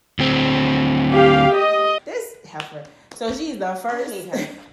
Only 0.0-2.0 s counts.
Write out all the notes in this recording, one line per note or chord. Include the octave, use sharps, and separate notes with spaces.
D2 C4
G4 F5
D#5